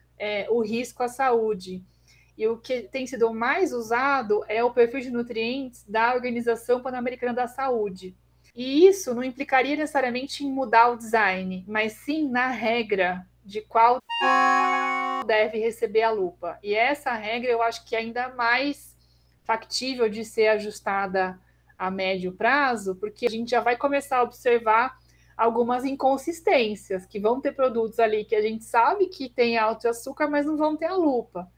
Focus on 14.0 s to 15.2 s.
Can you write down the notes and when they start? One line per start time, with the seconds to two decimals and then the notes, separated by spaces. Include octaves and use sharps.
14.10 A#5
14.21 C4 F#4 G#5
14.63 F#5
14.72 G#5
14.80 F#5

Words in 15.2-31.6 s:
deve receber a lupa. E essa regra eu acho que é ainda mais factível de ser ajustada a médio prazo, porque a gente já vai começar a observar algumas inconsistências, que vão ter produtos ali que a gente sabe que tem alto açúcar, mas não vão ter a lupa.